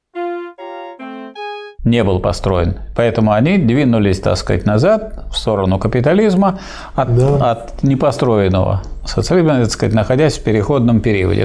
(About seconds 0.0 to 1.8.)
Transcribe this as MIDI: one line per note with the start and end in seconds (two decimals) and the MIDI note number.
0.14 0.48 65
0.58 0.92 65
0.58 0.92 67
0.58 0.92 73
0.58 0.92 77
0.58 0.92 82
0.99 1.28 57
0.99 1.28 60
1.36 1.68 68
1.36 1.68 80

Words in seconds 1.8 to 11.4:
не был построен. Поэтому они двинулись, так сказать, назад в сторону капитализма от, да. от непостроенного социализма, так сказать, находясь в переходном периоде.